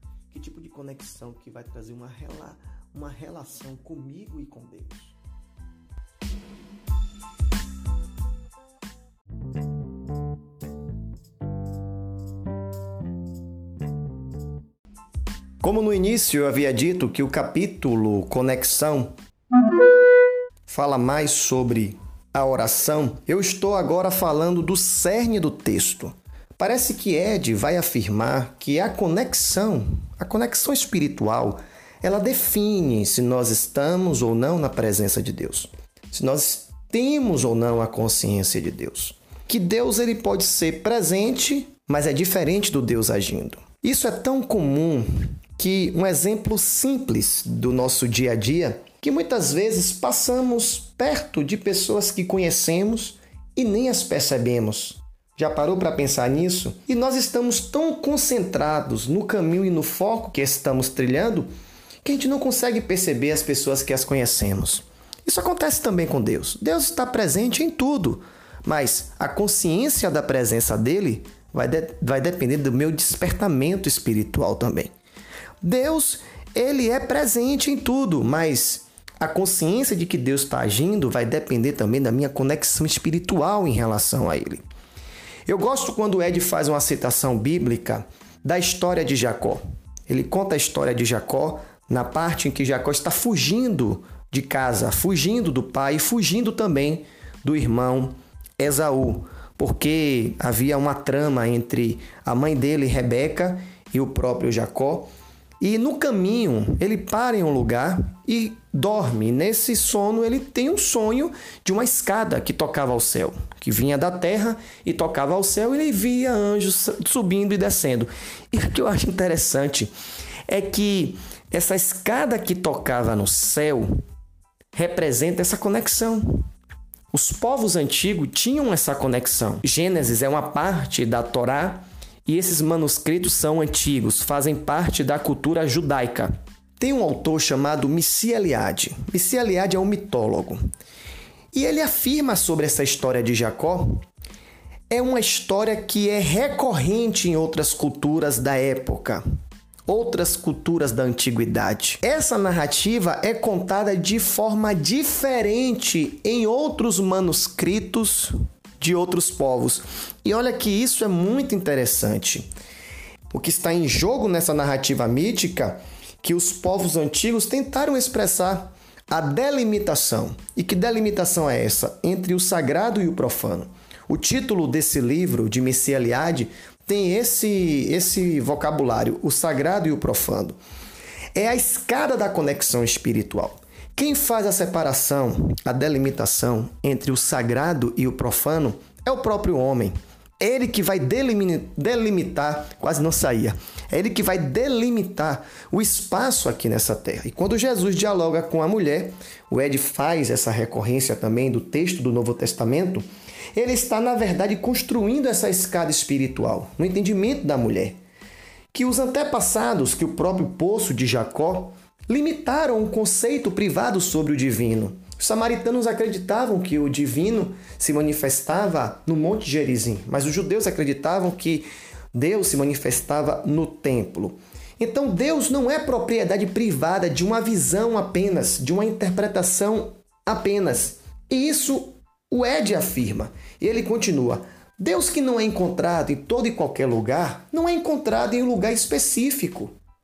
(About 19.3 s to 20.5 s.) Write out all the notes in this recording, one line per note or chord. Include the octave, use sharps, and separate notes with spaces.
B3
A3
F4
B4